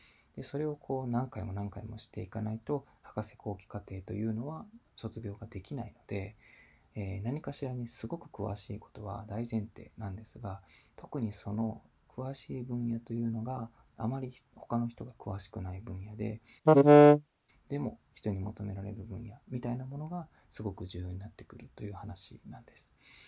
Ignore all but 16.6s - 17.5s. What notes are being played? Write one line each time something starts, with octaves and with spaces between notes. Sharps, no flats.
D#3
C#3
D3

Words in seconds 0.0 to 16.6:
で、それをこう何回も何回もしていかないと、博士後期課程というのは卒業ができないので、えー、何かしらにすごく詳しいことは大前提なんですが、特にその詳しい分野というのがあまり他の人が詳しくない分野で、